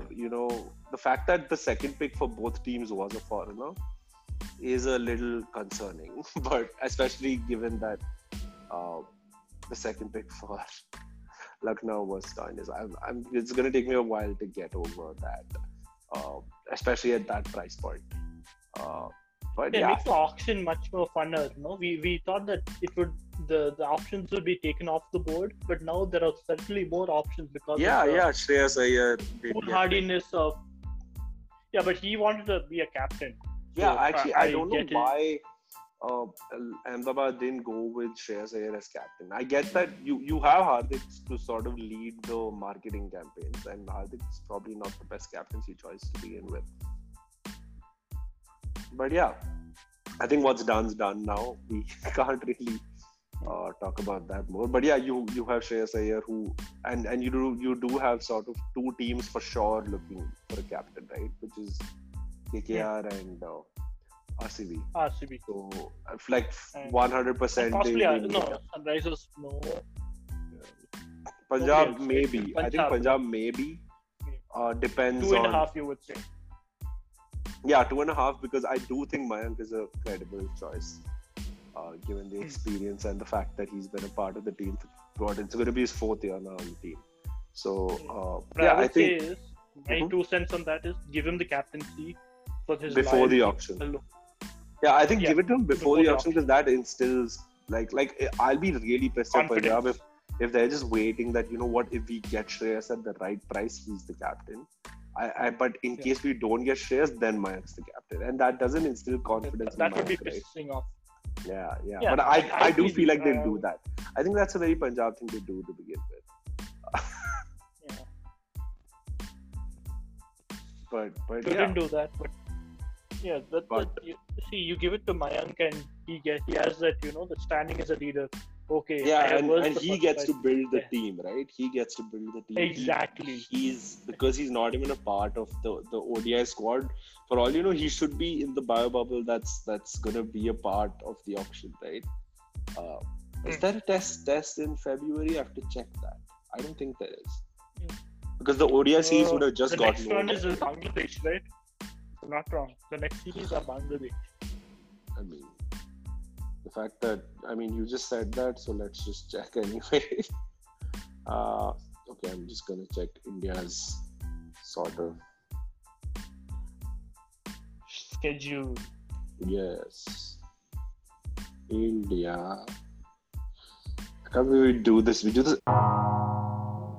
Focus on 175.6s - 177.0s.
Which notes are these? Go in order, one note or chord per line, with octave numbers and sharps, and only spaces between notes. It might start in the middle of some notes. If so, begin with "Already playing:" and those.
G#2 B2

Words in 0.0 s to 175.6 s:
you know the fact that the second pick for both teams was a foreigner is a little concerning, but especially given that uh, the second pick for Lucknow was Stoinis. I'm, I'm, it's going to take me a while to get over that, uh, especially at that price point. Uh, but yeah, yeah, it makes the auction much more funner. No, we we thought that it would the the options would be taken off the board, but now there are certainly more options because yeah, of the yeah. Shreyas Iyer. get foolhardiness of yeah, but he wanted to be a captain. Yeah, So, actually, I- I, I don't know why. it. Uh, Ahmedabad didn't go with Shreyas Iyer as captain. I get that you you have Hardik to sort of lead the marketing campaigns, and Hardik's probably not the best captaincy choice to begin with. But yeah, I think what's done's done now. We can't really uh, talk about that more. But yeah, you you have Shreyas Iyer who and and you do you do have sort of two teams for sure looking for a captain, right? Which is KKR and uh, RCB. RCB. So like one hundred percent. Possibly, uh, no, Sunrisers, no. Punjab Okay, maybe. I think Punjab. Punjab maybe. Uh, depends Two and on a half, you would say. yeah two and a half because I do think Mayank is a credible choice, uh, given the Hmm. experience and the fact that he's been a part of the team throughout. It's going to be his fourth year now on the team. So uh, yeah, I I think is my Mhm. two cents on that is give him the captaincy for his before the auction. Yeah, I think Yeah, give it to him before, the auction because that instills like like I'll be really pissed at Confidence. Punjab if if they're just waiting that you know what if we get Shreyas at the right price he's the captain. I, I but in Yeah. case we don't get Shreyas then Mayank's the captain and that doesn't instill confidence. That in would be right? pissing off. Yeah, yeah, Yeah, But I I- I, do feel, like they'll do that. I think that's a very Punjab thing to do to begin with. Yeah. But but Couldn't yeah, do that, but yeah, that, But- that you, see, you give it to Mayank and he get he has that you know the standing as a leader. Okay, yeah, and, and he gets to build the Yeah. team, right? He gets to build the team. He- Exactly. he's because he's not even a part of the the ODI squad. For all you know, he should be in the bio bubble. That's that's gonna be a part of the auction, right? Uh, is Hmm. there a test test in February? I have to check that. I don't think there is Hmm. because the ODI series Uh, would have just the gotten next one over. is Bangladesh, right? Not wrong. The next series are Bangladesh. I mean, the fact that I mean, you just said that, so let's just check anyway. uh, okay, I'm just gonna check India's sort of Schedule. Yes. India. I can't believe we do this. We do this